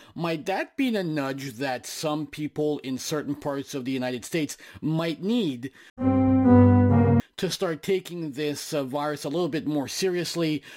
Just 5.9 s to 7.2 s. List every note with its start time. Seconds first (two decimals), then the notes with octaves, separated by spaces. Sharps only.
6.00 G2 C4
6.45 G2 B3
6.89 C#3 A#3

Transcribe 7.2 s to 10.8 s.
to start taking this uh, virus a little bit more seriously,